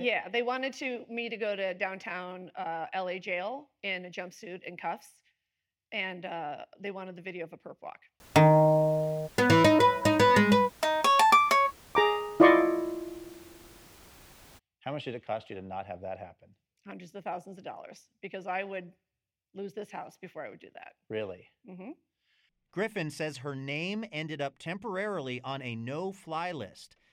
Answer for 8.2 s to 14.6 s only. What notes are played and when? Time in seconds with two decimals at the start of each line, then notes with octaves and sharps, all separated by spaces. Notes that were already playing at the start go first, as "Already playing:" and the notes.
8.36 D#3
9.38 B3
9.50 E3
9.64 D#4
9.80 B4
10.05 D#4
10.20 B3
10.36 G#3
10.52 B4
10.83 D#4
11.04 C#5
11.19 A5
11.32 D6
11.51 C#5
11.95 G#4 A#5 D6
12.40 E4 F4 D5 D#5 C6 C#6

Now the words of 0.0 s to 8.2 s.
Yeah, they wanted to me to go to downtown uh, LA jail in a jumpsuit and cuffs, and uh, they wanted the video of a perp walk.